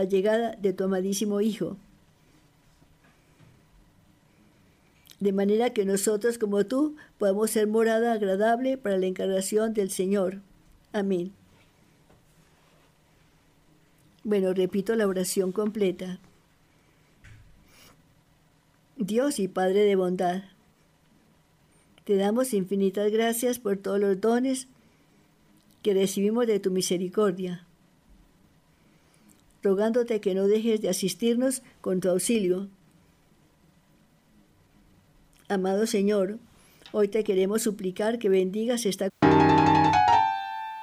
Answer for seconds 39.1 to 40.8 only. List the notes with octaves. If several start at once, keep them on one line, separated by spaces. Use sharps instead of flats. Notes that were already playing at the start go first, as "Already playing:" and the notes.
F#2 D#3 G3 G#5
A5
G#5
A5
G#5
A5
G#5
A5
F#5 G#5
A#5
G5 A5